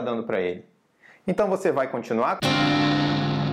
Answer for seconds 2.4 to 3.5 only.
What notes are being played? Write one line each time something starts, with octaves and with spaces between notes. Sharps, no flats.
G#2 D3 C4 D4 F4 F#4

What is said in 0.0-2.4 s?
dando para ele. Então você vai continuar